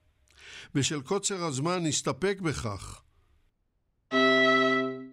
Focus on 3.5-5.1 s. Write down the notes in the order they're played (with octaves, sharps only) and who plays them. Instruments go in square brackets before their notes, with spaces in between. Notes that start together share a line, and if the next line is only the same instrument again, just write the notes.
[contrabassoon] C3 [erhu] E5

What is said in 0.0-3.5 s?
בשל קוצר הזמן נסתפק בכך,